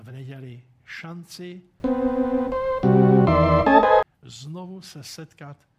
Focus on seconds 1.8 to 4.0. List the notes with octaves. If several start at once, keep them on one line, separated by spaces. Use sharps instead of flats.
B3 C4
C5
C3 G3 F#4
E2 D#3 D5 E5 C6
A3 C#4 A4 D#5 G#5 A5
A4 B4 C5 D#5 G#5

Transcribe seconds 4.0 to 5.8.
znovu se setkat